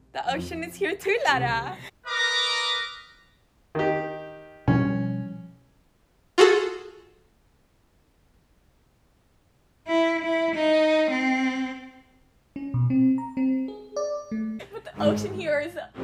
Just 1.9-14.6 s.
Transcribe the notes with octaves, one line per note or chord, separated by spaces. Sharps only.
A#4 B4 D#5 A#5 D6
D#3 G4
B2 F3 G3 C#4
F4 F#4 G#4 A4
E4
E4
D#4
C4
C#4
B2
C4
A#5
C4
G#4
D5
A3